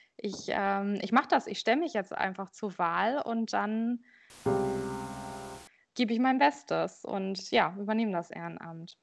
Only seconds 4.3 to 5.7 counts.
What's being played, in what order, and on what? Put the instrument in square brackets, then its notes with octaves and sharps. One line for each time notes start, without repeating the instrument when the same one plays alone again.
[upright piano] C#2 C3 G3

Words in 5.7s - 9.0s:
gebe ich mein Bestes und ja, übernehme das Ehrenamt.